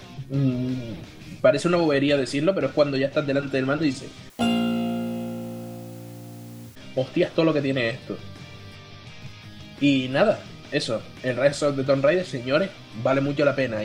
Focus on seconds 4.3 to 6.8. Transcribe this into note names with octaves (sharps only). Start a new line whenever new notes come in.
A#1 F5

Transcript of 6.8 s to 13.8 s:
hostias, todo lo que tiene esto. Y nada, eso, el Rise of the Tomb Raider, señores, vale mucho la pena.